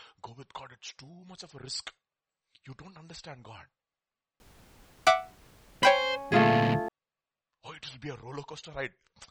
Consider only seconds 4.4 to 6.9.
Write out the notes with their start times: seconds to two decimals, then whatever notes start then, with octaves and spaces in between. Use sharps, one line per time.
5.07 E5 F#5 D6
5.83 C#4 C5 C#5 G5 B5
6.32 D2 A#2 A3 F4 G#4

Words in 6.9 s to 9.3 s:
Oh, it will be a roller coaster ride.